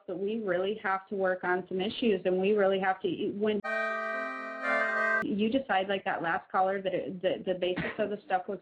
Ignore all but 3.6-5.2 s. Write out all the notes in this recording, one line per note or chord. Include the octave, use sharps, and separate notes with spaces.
A3 D#5 G5
G4
C4
A3
A3 D5 F5
C5 D#5
G4
C5 D#5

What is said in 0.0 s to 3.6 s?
that we really have to work on some issues and we really have to when